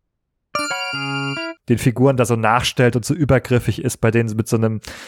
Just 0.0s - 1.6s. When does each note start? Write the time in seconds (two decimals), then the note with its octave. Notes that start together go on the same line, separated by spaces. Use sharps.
0.55 D4 D5 F6 D7
0.70 C#5 F#5 B5
0.93 C#3 G#4
1.37 E4